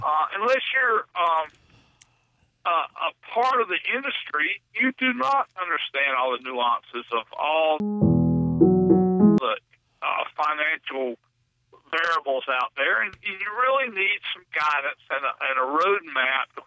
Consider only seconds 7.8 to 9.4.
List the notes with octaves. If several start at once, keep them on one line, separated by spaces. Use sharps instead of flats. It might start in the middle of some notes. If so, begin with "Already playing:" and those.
Already playing: G#3
E2 B2
F#3
F#3
E3 G#3